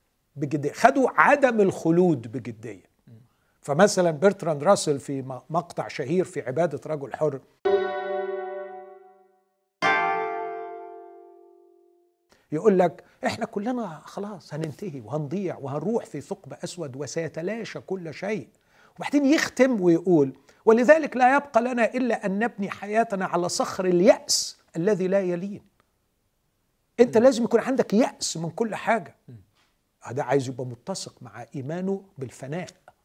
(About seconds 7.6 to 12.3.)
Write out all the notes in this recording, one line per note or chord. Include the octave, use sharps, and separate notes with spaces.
G3 F#4
F4 G4 A4